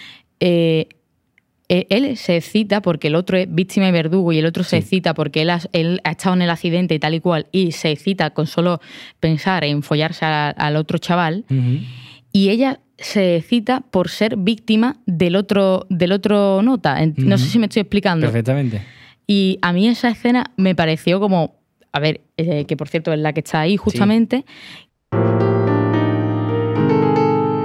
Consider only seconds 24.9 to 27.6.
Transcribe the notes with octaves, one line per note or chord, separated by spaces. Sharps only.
A2 F3 A#3 G4
G4
D4
D#4
A#4
C3 D#3 G#3 A#4
A4
G#4
A4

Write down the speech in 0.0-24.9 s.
eh, eh, él se excita porque el otro es víctima y verdugo y el otro se excita porque él ha, él ha estado en el accidente y tal y cual y se excita con solo pensar en follarse a- al otro chaval y ella se cita por ser víctima del otro, del otro nota. No sé si me estoy explicando. Perfectamente. Y a mí esa escena me pareció como, a ver, eh, que por cierto es la que está ahí justamente,